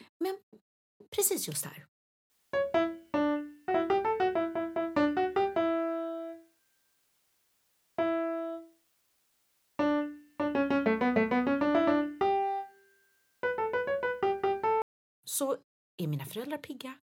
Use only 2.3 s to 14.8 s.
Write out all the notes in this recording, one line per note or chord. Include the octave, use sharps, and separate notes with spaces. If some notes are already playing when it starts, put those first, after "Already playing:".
C#5
E4
D4
F#4
E4
G4
A4
F#4
E4
E4
E4
D4
F#4
G4
E4
E4
D4
D4
C#4
C#4
A3
B3
A3
B3
C#4
D4
E4
D4
G4
B4
A4
B4
C#5
B4
G4
G4
A4